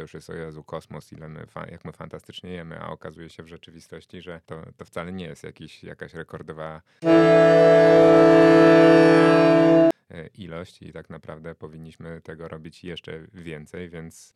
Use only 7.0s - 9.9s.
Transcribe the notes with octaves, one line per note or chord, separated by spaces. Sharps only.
D3 E3